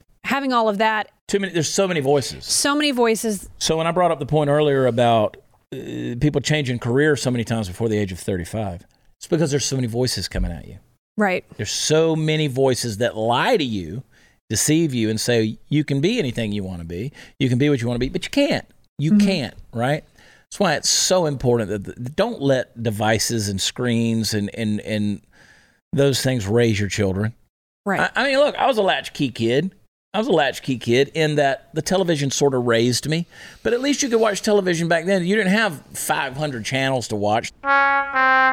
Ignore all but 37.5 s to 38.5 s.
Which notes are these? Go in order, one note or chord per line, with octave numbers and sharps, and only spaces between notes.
C#4
C4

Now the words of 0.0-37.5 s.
Having all of that, Too many. There's so many voices. so many voices. So when I brought up the point earlier about uh, people changing careers so many times before the age of 35, it's because there's so many voices coming at you. Right. There's so many voices that lie to you, deceive you, and say you can be anything you want to be. You can be what you want to be, but you can't. You can't, right? That's why it's so important that the, don't let devices and screens and, and, and those things raise your children. Right. I, I mean, look, I was a latchkey kid. I was a latchkey kid in that the television sort of raised me. But at least you could watch television back then. You didn't have 500 channels to watch.